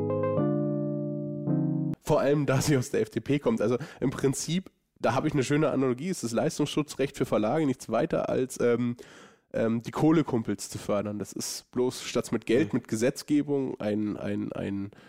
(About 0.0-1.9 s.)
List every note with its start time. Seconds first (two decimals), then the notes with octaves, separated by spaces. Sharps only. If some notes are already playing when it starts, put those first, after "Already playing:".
Already playing: G#2 D#3 B3 D#4 G#4 B4
0.10 C5
0.23 C5
0.37 D3 G#3 D4 F4 D5
1.47 D3 F3 C4 D#4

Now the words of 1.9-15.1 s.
Vor allem, da sie aus der FDP kommt. Also im Prinzip, da habe ich eine schöne Analogie, ist das Leistungsschutzrecht für Verlage nichts weiter als ähm, ähm, die Kohlekumpels zu fördern. Das ist bloß statt mit Geld, mhm. mit Gesetzgebung ein, ein, ein